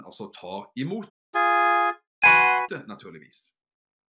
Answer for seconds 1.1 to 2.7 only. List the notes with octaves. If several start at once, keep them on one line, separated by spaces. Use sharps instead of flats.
F4 G#4 G#5
F#4 B4 F#5 G#5 C6